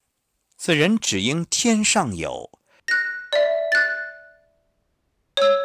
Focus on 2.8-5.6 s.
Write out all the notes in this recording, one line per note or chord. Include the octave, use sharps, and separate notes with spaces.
F#6 A#6
D5 E5
F#6 A6
C#5 E6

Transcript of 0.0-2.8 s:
此人只应天上有，